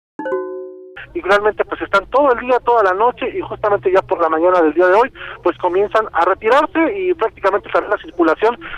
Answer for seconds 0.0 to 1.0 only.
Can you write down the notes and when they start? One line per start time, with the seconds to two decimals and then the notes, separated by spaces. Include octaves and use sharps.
0.19 D#4
0.25 C5
0.32 F#4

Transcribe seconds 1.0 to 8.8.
y realmente pues están todo el día, toda la noche y justamente ya por la mañana del día de hoy pues comienzan a retirarse y prácticamente la circulación